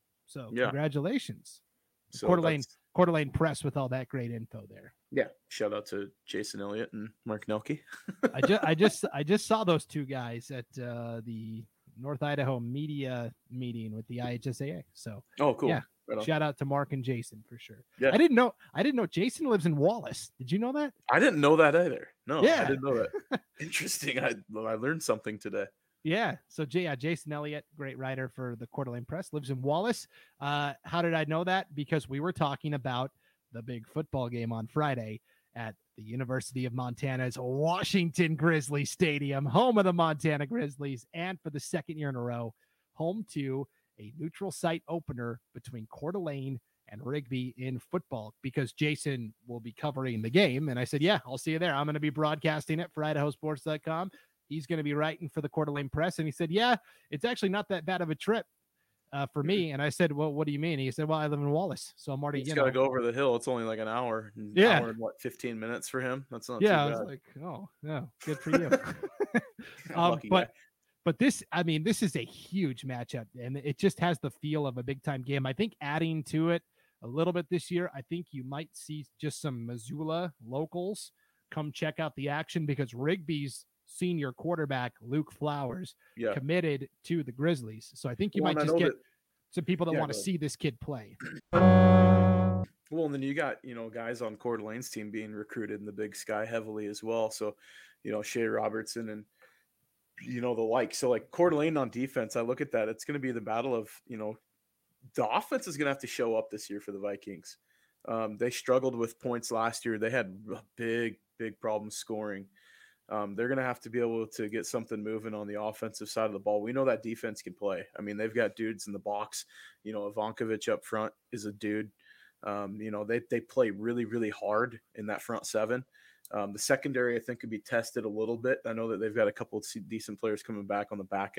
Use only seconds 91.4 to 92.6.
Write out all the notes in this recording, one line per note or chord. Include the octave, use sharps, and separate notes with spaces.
G2 F#3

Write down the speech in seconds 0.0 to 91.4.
So Yeah. congratulations. So Coeur d'Alene, Coeur d'Alene Press with all that great info there. Yeah. Shout out to Jason Elliott and Mark Nelke. I just I just I just saw those two guys at uh, the North Idaho media meeting with the IHSAA. So Oh, cool. Yeah. Right shout out to Mark and Jason for sure. Yeah. I didn't know I didn't know Jason lives in Wallace. Did you know that? I didn't know that either. No, Yeah. I didn't know that. Interesting. I I learned something today. Yeah. So yeah, Jason Elliott, great writer for the Coeur d'Alene Press, lives in Wallace. Uh, how did I know that? Because we were talking about the big football game on Friday at the University of Montana's Washington Grizzly Stadium, home of the Montana Grizzlies, and for the second year in a row, home to a neutral site opener between Coeur d'Alene and Rigby in football because Jason will be covering the game. And I said, Yeah, I'll see you there. I'm going to be broadcasting it for IdahoSports.com he's going to be writing for the Coeur d'Alene Press. And he said, Yeah, it's actually not that bad of a trip uh, for me. And I said, Well, what do you mean? He said, Well, I live in Wallace. So I'm already, He's got to go over the hill. It's only like an hour. an Yeah. hour and what, 15 minutes for him? That's not Yeah, I was like, Oh, yeah, good for you. um, but guy. But this, I mean, this is a huge matchup, and it just has the feel of a big time game. I think adding to it a little bit this year, I think you might see just some Missoula locals come check out the action because Rigby's senior quarterback Luke Flowers yeah. committed to the Grizzlies. So I think you Well, might just get some people that Yeah, want to see this kid play.